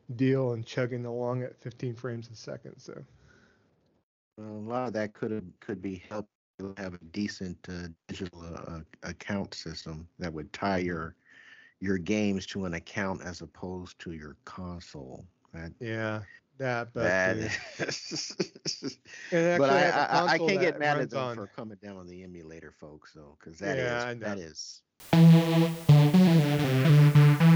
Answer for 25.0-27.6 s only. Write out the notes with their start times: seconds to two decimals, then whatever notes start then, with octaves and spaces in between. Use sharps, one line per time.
25.13 E3
25.89 D3
26.14 F#3
26.27 E3
26.38 D3
26.59 D3
26.64 C3
26.85 E3
26.89 D3
27.15 D3
27.40 E3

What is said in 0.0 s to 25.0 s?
deal and chugging along at 15 frames a second. So a lot of that could have could be helped have a decent uh, digital uh, account system that would tie your your games to an account as opposed to your console. That, yeah, that. But, but I, I, I, can't get mad at them on. for coming down on the emulator, folks, though, because that yeah, is that is